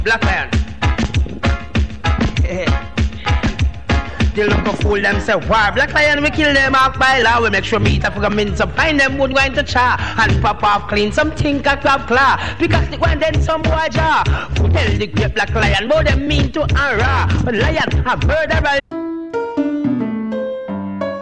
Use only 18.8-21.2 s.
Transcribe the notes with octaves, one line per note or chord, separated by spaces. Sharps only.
E4
A#4
D4
B2
A3
C5
G2
C#5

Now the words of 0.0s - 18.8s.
Black lion They look a fool them say war Black lion we kill them off by law. We make sure meat a figure mince up Find them wood going to char. And pop off clean Some tinker clap claw. Because the one then some boy jar. Who tell the great black lion But them mean to raw But lion a a